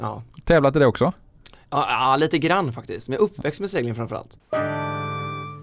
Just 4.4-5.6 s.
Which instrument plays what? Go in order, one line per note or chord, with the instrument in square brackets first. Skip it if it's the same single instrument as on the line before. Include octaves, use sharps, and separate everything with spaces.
[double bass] G#2 D3 [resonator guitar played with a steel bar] E3 G3 D4 [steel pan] D#5 [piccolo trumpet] D6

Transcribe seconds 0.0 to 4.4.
Ja. Tävlat i det också? Ja, lite grann faktiskt. Men jag är uppväxt med segling framförallt.